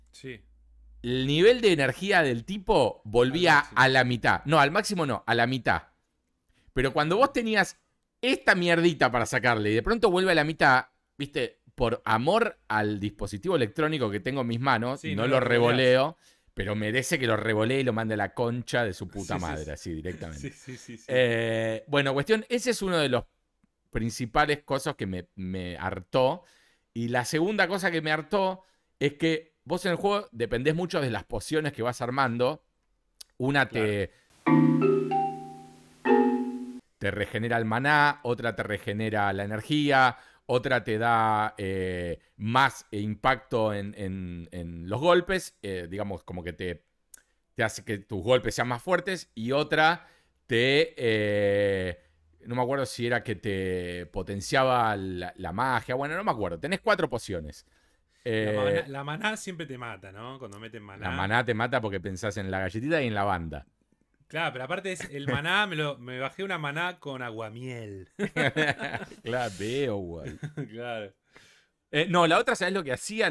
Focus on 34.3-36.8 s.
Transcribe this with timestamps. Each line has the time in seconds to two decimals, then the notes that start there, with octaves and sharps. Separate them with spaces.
34.47 D#3 B3 C#4 D#4 E4
34.82 F#4 G4
35.11 G5
36.05 B3 C4 F#4 G#4 A#4 G#5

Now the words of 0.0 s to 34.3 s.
Sí. el nivel de energía del tipo volvía a la mitad. No, al máximo no, a la mitad. Pero cuando vos tenías esta mierdita para sacarle y de pronto vuelve a la mitad, viste, por amor al dispositivo electrónico que tengo en mis manos, Sí, no, no lo lo revoleo, pero merece que lo revolee y lo mande a la concha de su puta Sí, madre, sí. así directamente. Sí, sí, sí. sí. Eh, bueno, cuestión, ese es uno de los principales cosas que me, me hartó. Y la segunda cosa que me hartó es que vos en el juego dependés mucho de las pociones que vas armando. Una te,